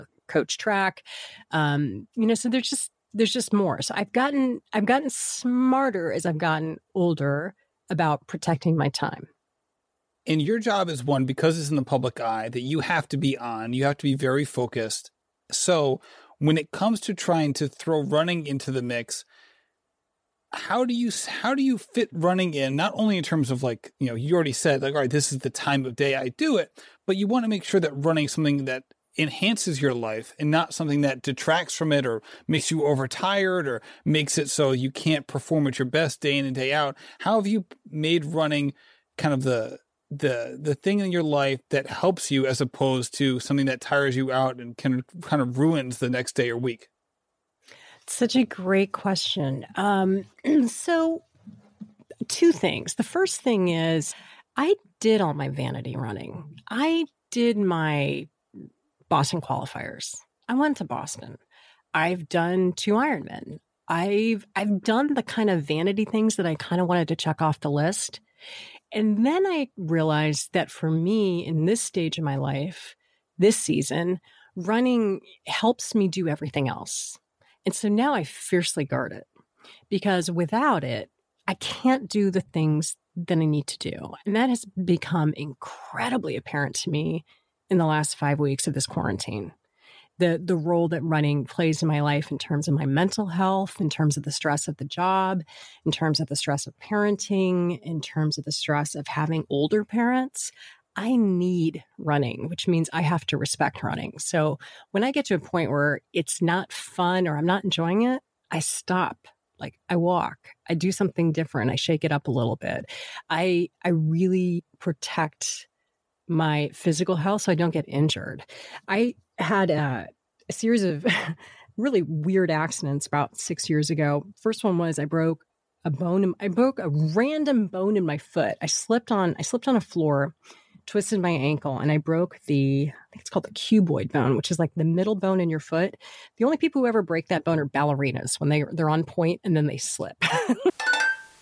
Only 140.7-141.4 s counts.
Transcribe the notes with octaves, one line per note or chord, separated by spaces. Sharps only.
A5
F#6
A5
G6